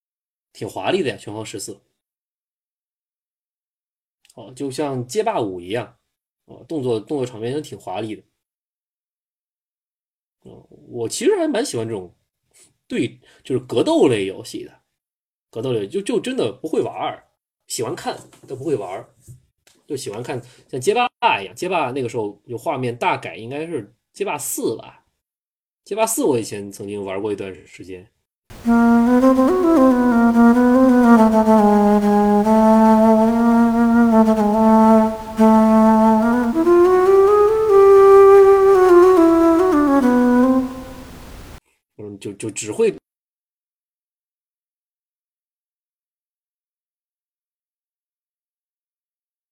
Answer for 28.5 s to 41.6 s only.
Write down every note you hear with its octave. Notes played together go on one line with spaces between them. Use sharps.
A#3
B3
C4
C4
F#4
E4
C4
B3
A#3
A#3
B3
C4
B3
A#3
A3
A3
A3
G#3
G#3
A3
A#3
A3
A3
A3
G#3
A3
A3
A#3
B3
A#3
E4
F4
F#4
G4
G#4
A4
G4
F#4
F4
F#4
E4
F#4
D4
C#4
B3
C4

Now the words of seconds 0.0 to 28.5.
挺华丽的呀。拳皇十四，哦，就像街霸五一样，哦，动作动作场面也挺华丽的。哦，我其实还蛮喜欢这种对，就是格斗类游戏的。格斗类就就真的不会玩，喜欢看都不会玩。就喜欢看像街霸一样，街霸那个时候有画面大改，应该是街霸四吧？街霸四我以前曾经玩过一段时间，